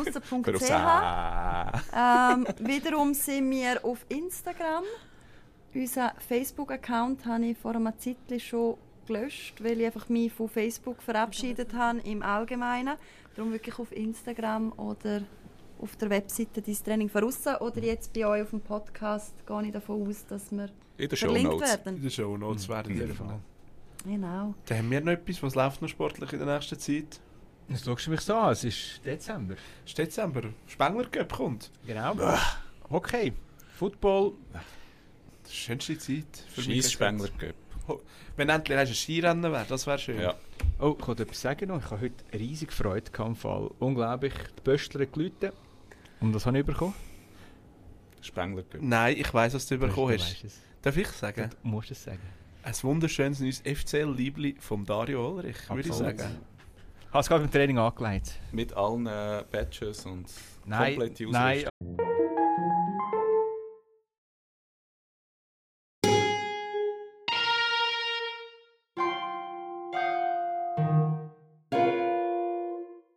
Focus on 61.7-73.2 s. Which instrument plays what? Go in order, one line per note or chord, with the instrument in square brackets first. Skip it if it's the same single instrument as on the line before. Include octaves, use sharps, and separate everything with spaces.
[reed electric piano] F2
A#4
E4
G#5
F3
G#5
G3
C6
A4
[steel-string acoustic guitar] G#4
[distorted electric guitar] A#4 A#5
[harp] F4 G5 C6
F5 F#5 D#6 G6
D#3
[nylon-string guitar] F4 A#4 B4 C#5 F5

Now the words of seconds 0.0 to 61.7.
Ah. Ähm, wiederum sind wir auf Instagram. Unseren Facebook-Account habe ich vor einer Zeit schon gelöscht, weil ich einfach mich von Facebook verabschiedet habe im Allgemeinen. Darum wirklich auf Instagram oder auf der Webseite «Dein Training voraus» oder jetzt bei euch auf dem Podcast gehe ich davon aus, dass wir In den verlinkt Shownotes. In werden. den Shownotes werden die jeden Fall. Fall. Genau. Dann haben wir noch etwas, was läuft noch sportlich in der nächsten Zeit? Jetzt schaust du mich so an, es ist Dezember. Es ist Dezember, Spengler Cup kommt. Genau. Okay. Football. Das ist die schönste Zeit für Scheissspengler Cup. Wenn endlich ein Skirennen wäre, das wäre schön. Ja. Oh, ich wollte etwas sagen noch. Ich habe heute riesig Freude gehabt Fall. Unglaublich. Die Böstler geläutet. Und das habe ich bekommen. Spengler Cup. Nein, ich weiss, was du bekommen hast. es. Darf ich sagen? Du musst es sagen. Ein wunderschönes neues FCL-Liebli vom Dario Ulrich, würde ich sagen. Habe es gerade beim Training angelegt. Mit allen äh, Badges und Nein, komplette nein, Ausrüstung.